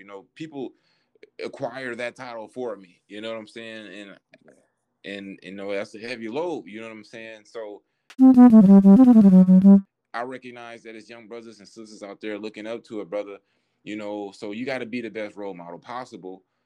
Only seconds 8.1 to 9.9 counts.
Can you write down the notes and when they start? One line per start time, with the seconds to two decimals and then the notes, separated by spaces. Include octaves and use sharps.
8.19 C4
8.35 B3
8.51 A3
8.62 F#3
8.67 G3
8.83 G3
8.98 C4
9.05 B3
9.14 A3
9.22 G3
9.30 F#3
9.47 F#3
9.63 G3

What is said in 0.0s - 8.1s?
know, people acquire that title for me. You know what I'm saying? And and you know, that's a heavy load. You know what I'm saying? So